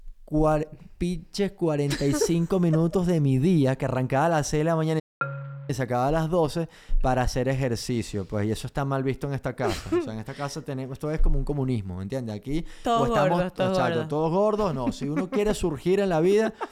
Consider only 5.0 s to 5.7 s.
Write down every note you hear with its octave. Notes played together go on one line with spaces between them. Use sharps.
C#3